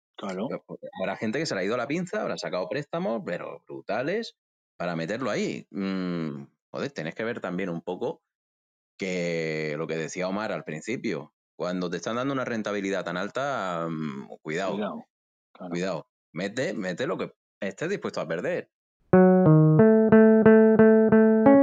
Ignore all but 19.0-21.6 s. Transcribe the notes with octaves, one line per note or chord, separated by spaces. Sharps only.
F#3
D#3
A3
A3
A3
A3
A3
C#4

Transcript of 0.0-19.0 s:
Claro. Habrá gente que se le ha ido la pinza, habrá sacado préstamos, pero brutales, para meterlo ahí. Mm, joder, tenés que ver también un poco que lo que decía Omar al principio, Cuando te están dando una rentabilidad tan alta, mm, cuidado, Cuidado. claro. cuidado. Mete, mete lo que estés dispuesto a perder,